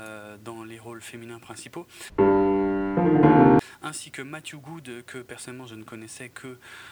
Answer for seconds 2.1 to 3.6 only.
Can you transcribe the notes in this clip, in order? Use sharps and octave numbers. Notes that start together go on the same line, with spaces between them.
G2 G3
F3
D#3
D3
D#2 D#3
C3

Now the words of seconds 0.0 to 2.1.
dans les rôles féminins principaux,